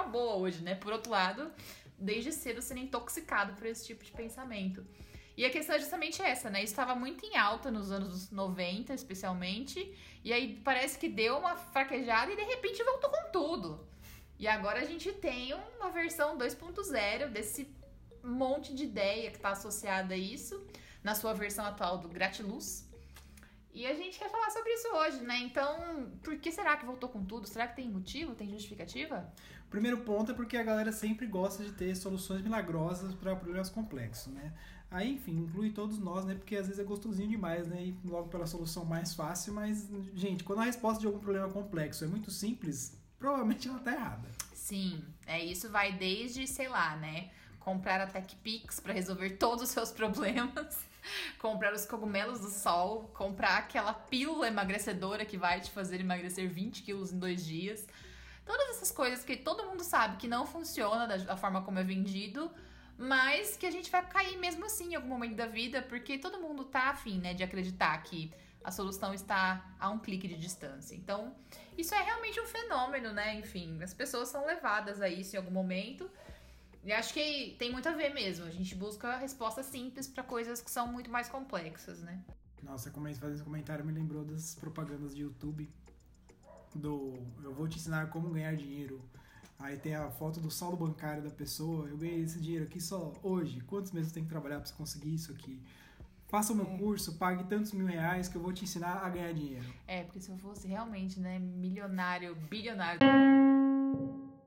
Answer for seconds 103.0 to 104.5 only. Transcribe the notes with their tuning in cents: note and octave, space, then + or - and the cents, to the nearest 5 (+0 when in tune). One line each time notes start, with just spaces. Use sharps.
C#4 -40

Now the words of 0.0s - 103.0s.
boa hoje, né? Por outro lado, desde cedo sendo intoxicado por esse tipo de pensamento. E a questão é justamente essa, né? Isso estava muito em alta nos anos 90, especialmente. E aí parece que deu uma fraquejada e de repente voltou com tudo. E agora a gente tem uma versão 2.0 desse monte de ideia que está associada a isso, na sua versão atual do Gratiluz. E a gente quer falar sobre isso hoje, né? Então, por que será que voltou com tudo? Será que tem motivo? Tem justificativa? O primeiro ponto é porque a galera sempre gosta de ter soluções milagrosas para problemas complexos, né? Aí, enfim, inclui todos nós, né? Porque às vezes é gostosinho demais, né? E logo pela solução mais fácil, mas, gente, quando a resposta de algum problema complexo é muito simples, provavelmente ela tá errada. Sim, é isso vai desde, sei lá, né? Comprar a TechPix para resolver todos os seus problemas comprar os cogumelos do sol, comprar aquela pílula emagrecedora que vai te fazer emagrecer 20 quilos em dois dias. Todas essas coisas que todo mundo sabe que não funciona da forma como é vendido, mas que a gente vai cair mesmo assim em algum momento da vida, porque todo mundo tá afim, né, de acreditar que a solução está a um clique de distância. Então, isso é realmente um fenômeno, né? Enfim, as pessoas são levadas a isso em algum momento. E acho que tem muito a ver mesmo. A gente busca respostas simples para coisas que são muito mais complexas, né? Nossa, fazer esse comentário me lembrou das propagandas de YouTube do eu vou te ensinar como ganhar dinheiro. Aí tem a foto do saldo bancário da pessoa. Eu ganhei esse dinheiro aqui só hoje. Quantos meses tem que trabalhar para conseguir isso aqui? Faça o meu curso, pague tantos mil reais que eu vou te ensinar a ganhar dinheiro. É, porque se eu fosse realmente, né, milionário, bilionário